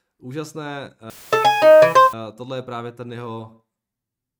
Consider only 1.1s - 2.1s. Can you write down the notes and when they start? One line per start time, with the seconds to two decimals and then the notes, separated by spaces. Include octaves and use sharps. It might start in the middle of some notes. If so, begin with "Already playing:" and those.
1.33 A4
1.45 G#5
1.62 D#4
1.82 E3
1.95 C5